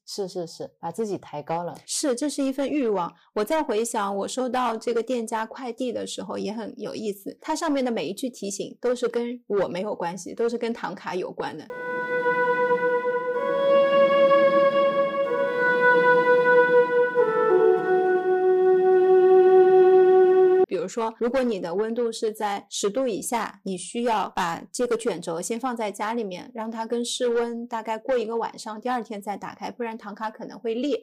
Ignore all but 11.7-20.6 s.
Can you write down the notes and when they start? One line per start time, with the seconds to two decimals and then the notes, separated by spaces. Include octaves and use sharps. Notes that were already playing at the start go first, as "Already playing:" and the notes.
Already playing: B4
13.39 C#5
15.29 B4
17.18 A4
17.50 F#4
17.82 F#4
18.14 F#4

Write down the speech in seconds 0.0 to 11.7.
是是是，把自己抬高了。是，这是一份欲望。我再回想我收到这个店家快递的时候也很有意思，它上面的每一句提醒都是跟我没有关系，都是跟唐卡有关的。